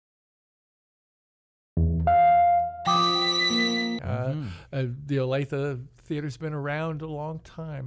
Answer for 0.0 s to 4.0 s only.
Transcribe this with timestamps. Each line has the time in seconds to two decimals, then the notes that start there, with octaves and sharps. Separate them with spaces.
1.77 E2
2.07 F5
2.87 F3 G5 D6 D#6 B6
3.50 A#3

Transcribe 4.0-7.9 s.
Uh, uh, the Olathe Theater's been around a long time.